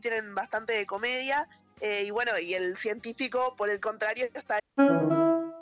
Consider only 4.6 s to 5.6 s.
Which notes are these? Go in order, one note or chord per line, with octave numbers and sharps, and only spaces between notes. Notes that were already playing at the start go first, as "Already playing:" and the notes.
C#4
E3
D#3
E4